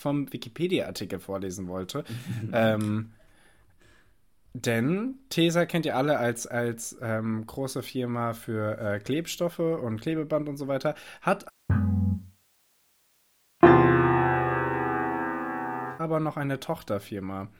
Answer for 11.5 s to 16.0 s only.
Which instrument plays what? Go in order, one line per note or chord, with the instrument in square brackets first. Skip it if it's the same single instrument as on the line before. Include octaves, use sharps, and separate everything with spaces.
[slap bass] F#2 G#3 B3
[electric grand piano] E2 C3 A6 [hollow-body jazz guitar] F4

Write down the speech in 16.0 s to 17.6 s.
aber noch eine Tochterfirma.